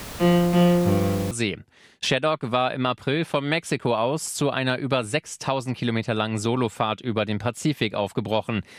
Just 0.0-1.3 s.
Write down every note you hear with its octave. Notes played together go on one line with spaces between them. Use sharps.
F3
F3
G2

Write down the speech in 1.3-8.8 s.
See. Shaddock war im April von Mexiko aus zu einer über 6000 Kilometer langen Solofahrt über den Pazifik aufgebrochen.